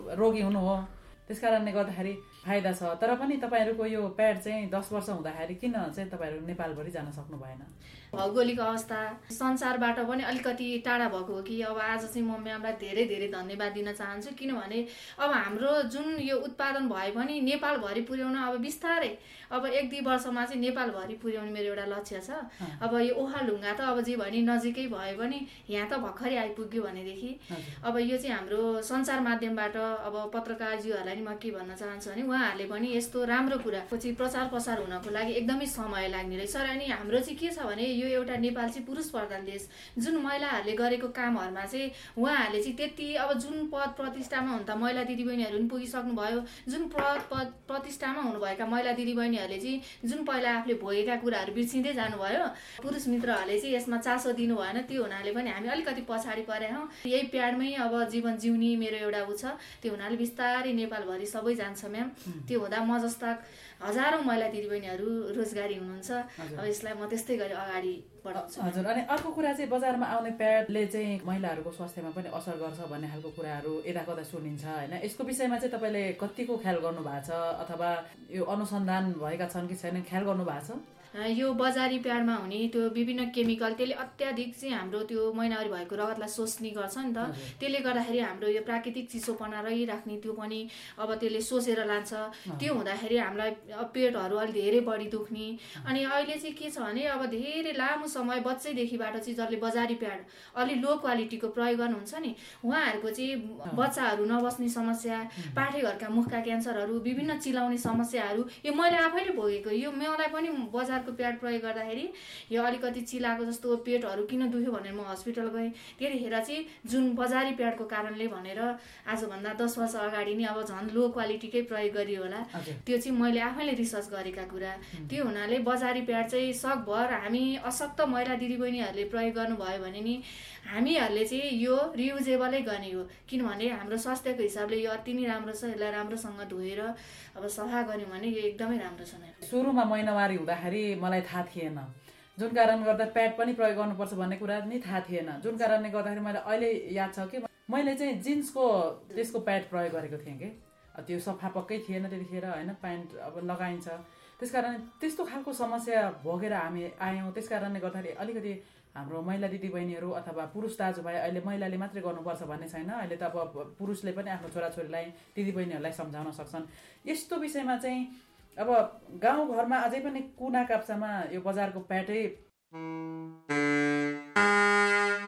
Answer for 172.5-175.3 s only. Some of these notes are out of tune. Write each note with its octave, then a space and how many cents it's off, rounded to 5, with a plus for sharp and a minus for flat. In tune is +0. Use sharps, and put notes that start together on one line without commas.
E3 -35
D3 -15
G#3 -30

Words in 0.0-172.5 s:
रोगी हुनु हो। त्यस कारणले गर्दाखेरि फाइदा छ। तर पनि तपाईँहरूको यो प्याड चाहिँ दस वर्ष हुँदाखेरि किन चाहिँ तपाईँहरू नेपालभरि जान सक्नु भएन? भौगोलिक अवस्था संसारबाट पनि अलिकति टाढा भएको हो कि अब आज चाहिँ म म्यामलाई धेरै धेरै धन्यवाद दिन चाहन्छु। किनभने अब हाम्रो जुन यो उत्पादन भए पनि नेपालभरि पुर्याउन अब बिस्तारै अब एक दुई वर्षमा चाहिँ नेपालभरि पुर्याउने मेरो एउटा लक्ष्य छ। अब यो ओखलढुङ्गा त अब जे भने नजिकै भए पनि यहाँ त भर्खरै आइपुग्यो भनेदेखि। अब यो चाहिँ हाम्रो सञ्चार माध्यमबाट अब पत्रकारज्यूहरूलाई नि म के भन्न चाहन्छु भने उहाँहरूले पनि यस्तो राम्रो कुराको चाहिँ प्रचार प्रसार हुनको लागि एकदमै समय लाग्ने रहेछ र अनि हाम्रो चाहिँ के छ भने यो एउटा नेपाल चाहिँ पुरुष प्रधान देश। जुन महिलाहरूले गरेको कामहरूमा चाहिँ उहाँहरूले चाहिँ त्यति अब जुन पद प्रतिष्ठामा हुन त महिला दिदीबहिनीहरू पनि पुगिसक्नु भयो जुन पद पद प्रतिष्ठामा हुनुभएका महिला दिदीबहिनीहरूले चाहिँ जुन पहिला आफूले भोगेका कुराहरू बिर्सिँदै जानुभयो पुरुष मित्रहरूले चाहिँ यसमा चासो दिनु भएन त्यो हुनाले पनि हामी अलिकति पछाडि परे हौँ। यही प्याडमै अब जीवन जिउने मेरो एउटा उ छ त्यो हुनाले बिस्तारै नेपालभरि सबै जान्छ म्याम। त्यो हुँदा म जस्ता हजारौँ महिला दिदीबहिनीहरू रोजगारी हुनुहुन्छ। अब यसलाई म त्यस्तै गरी अगाडि बढाउँछु। हजुर अनि अर्को कुरा चाहिँ बजारमा आउने प्याडले चाहिँ महिलाहरूको स्वास्थ्यमा पनि असर गर्छ भन्ने खालको कुराहरू यता कता सुनिन्छ होइन? यसको विषयमा चाहिँ तपाईँले कतिको ख्याल गर्नु भएको छ अथवा यो अनुसन्धान भएका छन् कि छैनन् ख्याल गर्नु भएको छ? यो बजारी प्याडमा हुने त्यो विभिन्न केमिकल त्यसले अत्याधिक चाहिँ हाम्रो त्यो महिनावारी भएको रगतलाई सोच्ने गर्छ नि त। त्यसले गर्दाखेरि हाम्रो यो प्राकृतिक चिसोपना रहिराख्ने त्यो पनि अब त्यसले सोचेर लान्छ। त्यो हुँदाखेरि हामीलाई पेटहरू अलिक धेरै बढी दुख्ने। अनि अहिले चाहिँ के छ भने अब धेरै लामो समय बच्चैदेखिबाट चाहिँ जसले बजारी प्याड अलि लो क्वालिटीको प्रयोग गर्नुहुन्छ नि उहाँहरूको चाहिँ बच्चाहरू नबस्ने समस्या पाठेघरका मुखका क्यान्सरहरू विभिन्न चिलाउने समस्याहरू यो मैले आफैले भोगेको यो मलाई पनि बजारको प्याड प्रयोग गर्दाखेरि यो अलिकति चिलाएको जस्तो पेटहरू किन दुख्यो भनेर म हस्पिटल गएँ। त्यतिखेर चाहिँ जुन बजारी प्याडको कारणले भनेर आजभन्दा दस वर्ष अगाडि नै अब झन् लो क्वालिटीकै प्रयोग गरियो होला। त्यो चाहिँ मैले आफैले रिसर्च गरेका कुरा। त्यो हुनाले बजारी प्याड चाहिँ सकभर हामी अशक्त महिला दिदीबहिनीहरूले प्रयोग गर्नुभयो भने नि हामीहरूले चाहिँ यो रियुजेबलै गर्ने हो। किनभने हाम्रो स्वास्थ्यको हिसाबले यो अति नै राम्रो छ यसलाई राम्रोसँग धोएर अब सफा गऱ्यौँ भने यो एकदमै राम्रो छ। सुरुमा महिनावारी हुँदाखेरि मलाई थाहा थिएन। जुन कारणले गर्दा प्याड पनि प्रयोग गर्नुपर्छ भन्ने कुरा नि थाहा थिएन। जुन कारणले गर्दाखेरि मैले अहिले याद छ कि मैले चाहिँ जिन्सको त्यसको प्याड प्रयोग गरेको थिएँ कि। त्यो सफा पक्कै थिएन त्यतिखेर होइन? प्यान्ट अब लगाइन्छ। त्यस कारण त्यस्तो खालको समस्या भोगेर हामी आयौँ। त्यस कारणले गर्दाखेरि अलिकति हाम्रो महिला दिदीबहिनीहरू अथवा पुरुष दाजुभाइ अहिले महिलाले मात्रै गर्नुपर्छ भन्ने छैन। अहिले त अब पुरुषले पनि आफ्नो छोराछोरीलाई दिदीबहिनीहरूलाई सम्झाउन सक्छन्। यस्तो विषयमा चाहिँ अब गाउँघरमा अझै पनि कुना काप्चामा यो बजारको प्याटै